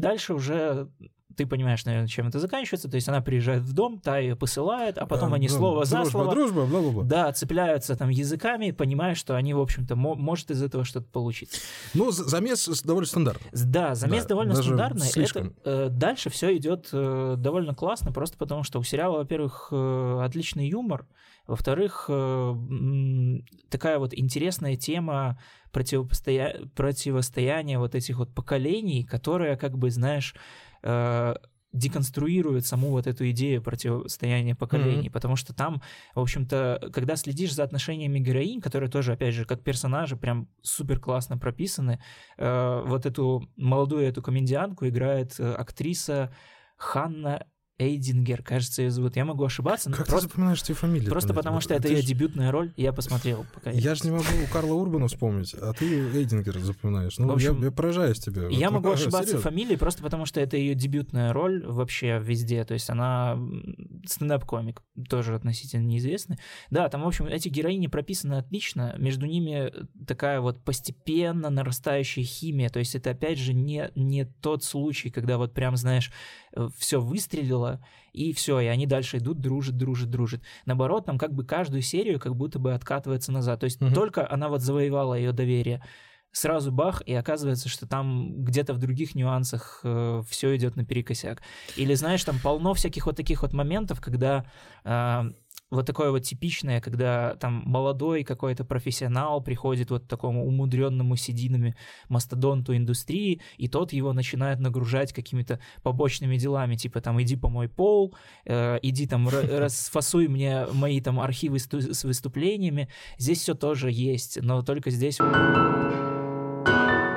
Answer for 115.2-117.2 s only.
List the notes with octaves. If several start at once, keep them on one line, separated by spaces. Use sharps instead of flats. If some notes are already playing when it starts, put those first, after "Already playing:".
Already playing: C#3 E3 A3 E6
F#6
E6
G#3 B3 F#4 C#5 F#6
A6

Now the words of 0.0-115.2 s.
дальше уже ты понимаешь, наверное, чем это заканчивается. То есть она приезжает в дом, та ее посылает, а потом а, они да, слово дружба, за слово... Дружба, бла-бла-бла. Да, цепляются там языками, понимая, что они, в общем-то, может из этого что-то получиться. Ну, замес довольно стандартный. Да, замес да, довольно стандартный. Слишком. Это, э, дальше все идет э, довольно классно, просто потому что у сериала, во-первых, э, отличный юмор, во-вторых, э, такая вот интересная тема противостоя... противостояния вот этих вот поколений, которая, как бы, знаешь, э, деконструирует саму вот эту идею противостояния поколений, mm-hmm. потому что там, в общем-то, когда следишь за отношениями героинь, которые тоже, опять же, как персонажи прям супер классно прописаны, э, вот эту молодую эту комедианку играет актриса Ханна Эйдингер, кажется, ее зовут. Я могу ошибаться. Как просто, ты запоминаешь эти фамилии? Просто потому, что это ее дебютная роль, я посмотрел. Пока я же не могу Карла Урбана вспомнить, а ты Эйдингер запоминаешь. Ну, общем, я, я поражаюсь тебе. Я вот, могу ошибаться серьезно? фамилией просто потому, что это ее дебютная роль вообще везде. То есть она стендап-комик, тоже относительно неизвестный. Да, там, в общем, эти героини прописаны отлично. Между ними такая вот постепенно нарастающая химия. То есть это, опять же, не, не тот случай, когда вот прям, знаешь, э, все выстрелило, сделала, и все, и они дальше идут, дружат, дружат, дружат. Наоборот, там как бы каждую серию как будто бы откатывается назад. То есть угу. только она вот завоевала ее доверие, сразу бах, и оказывается, что там где-то в других нюансах э, все идет наперекосяк. Или знаешь, там полно всяких вот таких вот моментов, когда э, вот такое вот типичное, когда там молодой какой-то профессионал приходит вот такому умудренному сединами мастодонту индустрии, и тот его начинает нагружать какими-то побочными делами, типа там иди помой пол, э, иди там расфасуй мне мои там архивы с выступлениями. Здесь все тоже есть, но только здесь